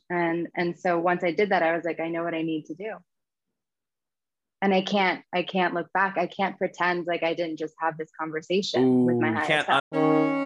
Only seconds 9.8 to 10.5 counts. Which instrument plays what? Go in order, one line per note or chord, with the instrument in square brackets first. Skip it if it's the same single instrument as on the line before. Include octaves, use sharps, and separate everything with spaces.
[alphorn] D#3 [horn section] C#4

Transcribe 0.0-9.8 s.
And and so once i did that i was like i know what i need to do. And i can't i can't look back. I can't pretend like i didn't just have this conversation Ooh, with my can't self.